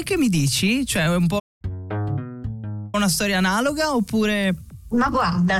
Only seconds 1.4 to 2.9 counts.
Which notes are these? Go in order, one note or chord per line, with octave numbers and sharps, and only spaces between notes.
F#2
G#2
C#3
B2
A2
G#2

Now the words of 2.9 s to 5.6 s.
una storia analoga oppure... Ma guarda,